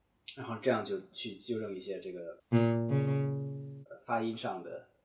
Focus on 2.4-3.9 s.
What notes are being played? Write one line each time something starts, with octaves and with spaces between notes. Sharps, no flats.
A#2
C#3